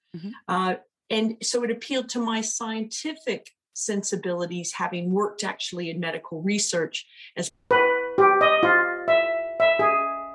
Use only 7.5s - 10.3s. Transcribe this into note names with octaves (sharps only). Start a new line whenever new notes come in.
B4
G4
D#5
F4
E5
E5
G#4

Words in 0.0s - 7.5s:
Mm-hmm. Uh, and so it appealed to my scientific sensibilities, having worked actually in medical research as